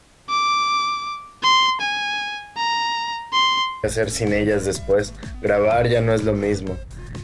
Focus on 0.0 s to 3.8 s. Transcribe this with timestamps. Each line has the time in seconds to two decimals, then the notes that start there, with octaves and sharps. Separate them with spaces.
0.29 D6
1.43 C6
1.81 G#5
2.57 A#5
3.33 C6